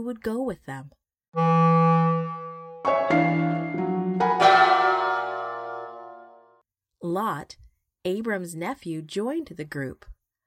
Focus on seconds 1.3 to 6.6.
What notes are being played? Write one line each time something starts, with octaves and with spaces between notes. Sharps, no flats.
E3
C#5 E5 G#5 C#6
E3 D4 F5 C7
F3 F#3
A#4 F#5 G#5 B5
A#2 F#4 E5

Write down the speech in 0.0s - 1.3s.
would go with them.